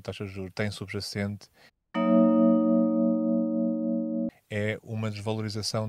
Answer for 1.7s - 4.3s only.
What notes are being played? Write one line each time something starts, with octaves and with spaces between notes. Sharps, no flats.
F#3 A#3 D#4 C#5 E5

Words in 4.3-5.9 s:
é uma desvalorização